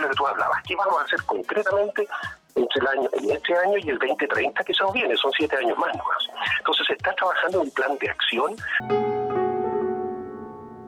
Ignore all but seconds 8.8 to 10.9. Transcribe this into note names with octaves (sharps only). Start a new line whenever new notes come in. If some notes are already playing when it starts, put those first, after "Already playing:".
Already playing: B2 A3 F#5
G#4
G#4
F#4
A4
G#4
F#4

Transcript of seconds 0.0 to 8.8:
lo que tú hablabas. ¿Qué vamos a hacer concretamente entre el año, este año y el 2030 que se nos viene, son siete años más Entonces se está trabajando en un plan de acción